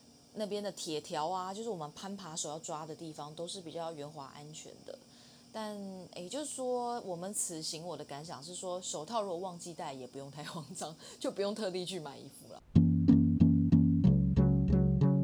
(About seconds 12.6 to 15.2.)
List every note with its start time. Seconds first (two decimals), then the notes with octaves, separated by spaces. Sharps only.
12.75 F#2 E3 A#3 C#4
13.08 F#2 E3 A#3 C#4
13.40 F#2 E3 A#3 C#4
13.72 F#2 E3 A#3 C#4
14.04 C#2 C#3 F#3
14.36 C#2 C#3 F#3
14.68 C#2 C#3 F#3
15.01 C#3 F#3